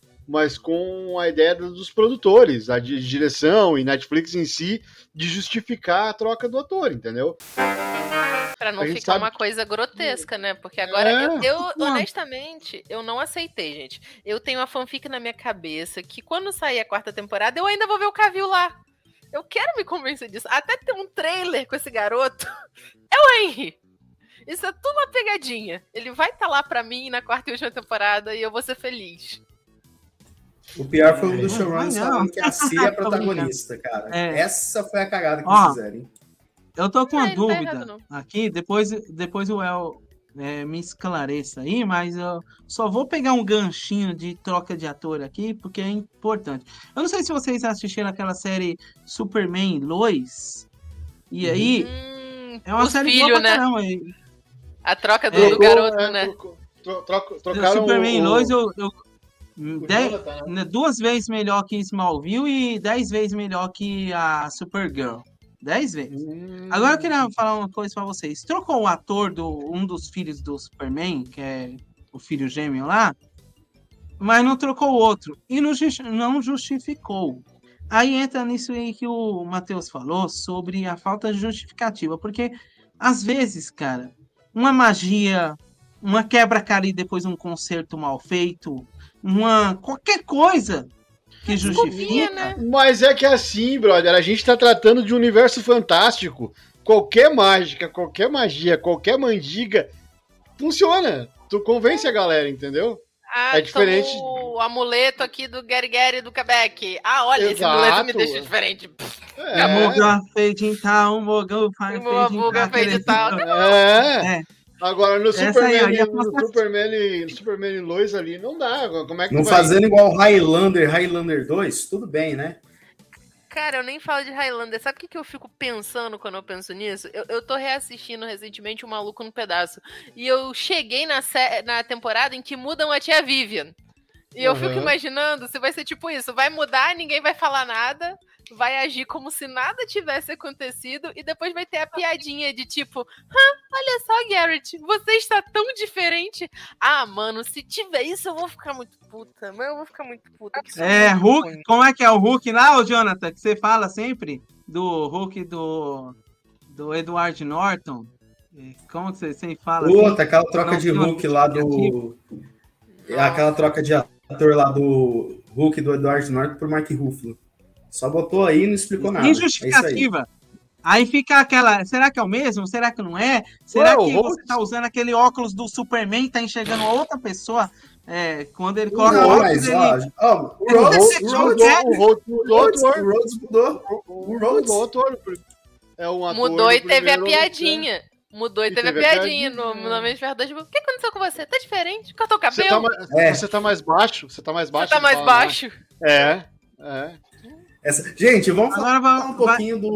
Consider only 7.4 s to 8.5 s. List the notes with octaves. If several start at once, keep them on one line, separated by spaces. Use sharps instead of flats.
G2 C4
G2 G3
D#3 A#3
D#3 D#4
C#4
C4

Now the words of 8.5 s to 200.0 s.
Pra não ficar uma coisa grotesca, né? Porque agora, É. eu, eu, honestamente, eu não aceitei, gente. Eu tenho uma fanfic na minha cabeça que quando sair a quarta temporada, eu ainda vou ver o Cavill lá. Eu quero me convencer disso. Até ter um trailer com esse garoto. É o Henry. Isso é tudo uma pegadinha. Ele vai estar tá lá pra mim na quarta e última temporada e eu vou ser feliz. O pior foi um dos showrunners falando que a Cia é a protagonista, cara. É. Essa foi a cagada que Ó, eles fizeram, hein? Eu tô com uma é, dúvida tá aqui, depois, depois o El é, me esclareça aí, mas eu só vou pegar um ganchinho de troca de ator aqui, porque é importante. Eu não sei se vocês assistiram aquela série Superman Lois, e aí hum, é uma série filho, boa pra né? caramba. A troca do, é, do garoto, é, né? trocaram Superman o... Lois, eu, eu dez, né? duas vezes melhor que Smallville e dez vezes melhor que a Supergirl. Dez vezes. Hum. Agora eu queria falar uma coisa para vocês. Trocou o ator do um dos filhos do Superman, que é o filho gêmeo lá, mas não trocou o outro. E não, não justificou. Aí entra nisso aí que o Matheus falou sobre a falta de justificativa. Porque, às vezes, cara, uma magia, uma quebra-cara e depois um concerto mal feito, uma qualquer coisa que justifica. Né? Mas é que é assim, brother, a gente tá tratando de um universo fantástico. Qualquer mágica, qualquer magia, qualquer mandiga funciona. Tu convence a galera, entendeu? Ah, é diferente. O amuleto aqui do Gary Gary do Quebec. Ah, olha, Exato. esse amuleto me deixa diferente. É. Muga feito então, muga feito então. É. Agora, no Superman, aí, no Superman, no Superman ali, não dá. Como é que não vai? fazendo igual Highlander, Highlander 2, tudo bem, né? Cara, eu nem falo de Highlander. Sabe o que, que eu fico pensando quando eu penso nisso? Eu, eu tô reassistindo recentemente o Maluco no Pedaço. E eu cheguei na, na temporada em que mudam a tia Vivian. E eu fico imaginando se vai ser tipo isso: vai mudar, ninguém vai falar nada vai agir como se nada tivesse acontecido e depois vai ter a piadinha de tipo, olha só, Garrett, você está tão diferente. Ah, mano, se tiver isso eu vou ficar muito puta, mas eu vou ficar muito puta. É, Hulk, ruim. como é que é o Hulk lá, ô Jonathan, que você fala sempre do Hulk do, do Edward Norton? Como que você sempre fala? Puta, assim? aquela troca de Hulk lá do... Aquela troca de ator lá do Hulk do Edward Norton pro Mark Ruffalo. Só botou aí e não explicou nada. Injustificativa. É aí. aí. fica aquela, será que é o mesmo? Será que não é? Será Ué, que você tá usando aquele óculos do Superman e tá enxergando outra pessoa? É, quando ele coloca não, óculos, mas, ele... ó, o Rhodes mudou. O Rhodes mudou. É um ator Mudou e teve a piadinha. Mudou e, teve, teve, a piadinha, no, no mesmo verdade. O que aconteceu com você? Tá diferente? Cortou o cabelo? Você tá, é. você tá mais baixo? Você tá mais baixo? Você tá mais fala, baixo? Né? É, é. Essa... Gente, vamos Agora falar um pouquinho vai, do.